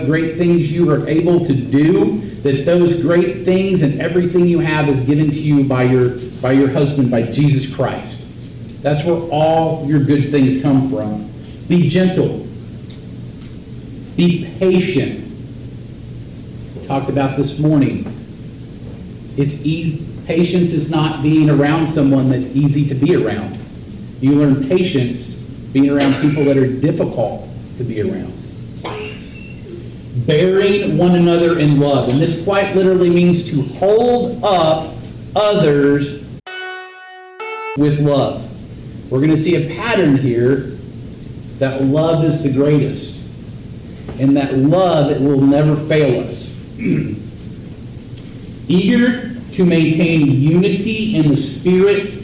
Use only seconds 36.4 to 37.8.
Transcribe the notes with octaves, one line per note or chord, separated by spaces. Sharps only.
F#4
A4